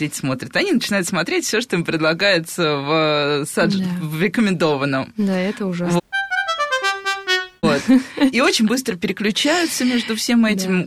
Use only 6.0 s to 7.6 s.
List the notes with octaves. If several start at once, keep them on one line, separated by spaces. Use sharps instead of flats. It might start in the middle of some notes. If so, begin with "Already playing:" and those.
G5
F#5
G5
E5
D5
C5
G4
G4
F#4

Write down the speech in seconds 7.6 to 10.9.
Вот. И очень быстро переключаются между всем этим.